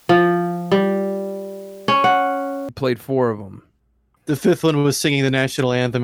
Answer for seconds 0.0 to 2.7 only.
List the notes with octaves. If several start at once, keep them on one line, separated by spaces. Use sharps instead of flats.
F3
G3
C#4
F#5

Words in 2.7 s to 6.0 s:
played four of them. The fifth one was singing the national anthem